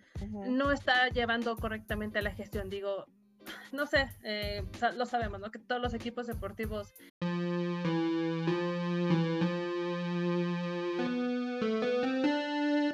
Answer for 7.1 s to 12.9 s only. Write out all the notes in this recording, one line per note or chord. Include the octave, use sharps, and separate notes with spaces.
F3
E3
F3
E3
F3
B3
A3
B3
C4
D4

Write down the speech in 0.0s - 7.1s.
no está llevando correctamente la gestión. Digo, no sé, eh, lo sabemos, ¿no? Que todos los equipos deportivos